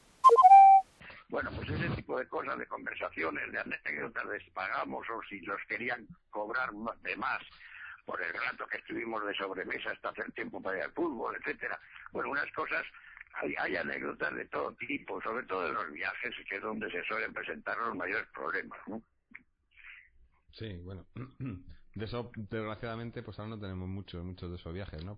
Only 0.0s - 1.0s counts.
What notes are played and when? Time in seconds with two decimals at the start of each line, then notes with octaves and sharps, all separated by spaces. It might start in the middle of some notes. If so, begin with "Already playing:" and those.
0.24 C6
0.31 A#4
0.37 C6
0.43 F#5
0.49 G5